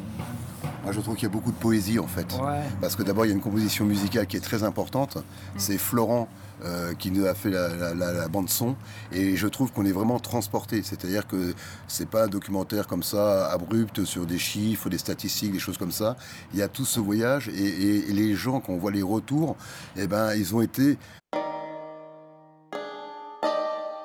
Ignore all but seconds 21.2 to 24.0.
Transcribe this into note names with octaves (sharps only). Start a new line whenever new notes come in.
D#3 D5
D4 G#4
G4 D5 D#5 A5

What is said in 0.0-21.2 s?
Moi, je trouve qu'il y a beaucoup de poésie en fait. Parce que d'abord, il y a une composition musicale qui est très importante. Mm. C'est Florent euh, qui nous a fait la, bande son et je trouve qu'on est vraiment transporté c'est-à-dire que c'est pas un documentaire comme ça abrupt sur des chiffres des statistiques des choses comme ça il y a tout ce voyage et, les gens quand on voit les retours eh ben ils ont été